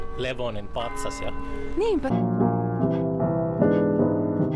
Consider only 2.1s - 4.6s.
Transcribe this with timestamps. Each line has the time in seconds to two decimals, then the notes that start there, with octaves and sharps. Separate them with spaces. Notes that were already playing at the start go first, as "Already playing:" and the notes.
Already playing: A#1 A#2 F#3 A#3
2.38 A#1 A#2 F#3 A#3
2.79 C2 C3 E3
3.20 C2 C3 E3
3.59 G#2 E3 G#3 B3 D4
3.99 G#2 E3 G#3 B3 D4
4.39 C3 D#3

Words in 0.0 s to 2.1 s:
Levonin patsas ja Niinpä